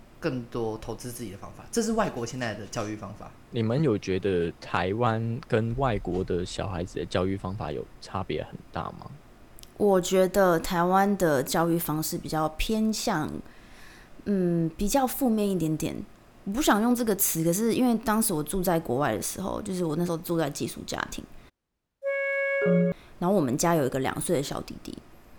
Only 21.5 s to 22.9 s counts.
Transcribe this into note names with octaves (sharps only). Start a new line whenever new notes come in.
C#5
F3 G#4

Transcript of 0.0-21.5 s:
更多投资自己的方法，这是外国现在的教育方法。你们有觉得台湾跟外国的小孩子的教育方法有差别很大吗？我觉得台湾的教育方式比较偏向，嗯，比较负面一点点。我不想用这个词，可是因为当时我住在国外的时候，就是我那时候住在寄宿家庭，